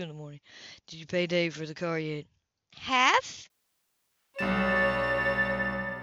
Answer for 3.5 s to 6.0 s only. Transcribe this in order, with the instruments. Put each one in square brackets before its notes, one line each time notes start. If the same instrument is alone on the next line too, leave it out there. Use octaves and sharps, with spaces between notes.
[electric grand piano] B1 G3 E7 [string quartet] C#5 [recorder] A6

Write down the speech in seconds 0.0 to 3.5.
in the morning. Did you pay Dave for the car yet? Half?